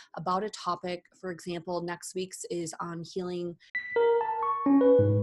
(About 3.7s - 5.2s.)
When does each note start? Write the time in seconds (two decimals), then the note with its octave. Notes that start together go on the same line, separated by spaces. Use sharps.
3.75 B6
3.96 A#4
4.21 A5
4.43 C#6
4.66 C#4
4.81 B4
4.99 G#2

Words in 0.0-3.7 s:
about a topic. For example, next week's is on healing